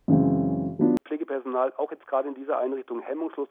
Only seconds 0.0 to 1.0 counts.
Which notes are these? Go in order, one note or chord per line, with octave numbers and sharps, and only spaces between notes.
F#2 C#3 E3 G#3 C4
F#3 B3 D4 F4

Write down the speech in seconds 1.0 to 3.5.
Pflegepersonal auch jetzt gerade in dieser Einrichtung hemmungslos